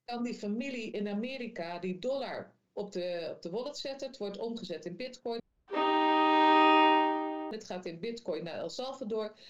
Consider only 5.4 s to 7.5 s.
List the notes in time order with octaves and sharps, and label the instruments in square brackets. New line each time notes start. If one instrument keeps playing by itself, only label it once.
[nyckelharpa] D#4 G4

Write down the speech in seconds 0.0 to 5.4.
kan die familie in Amerika die dollar op de, op de wallet zetten. Het wordt omgezet in bitcoin.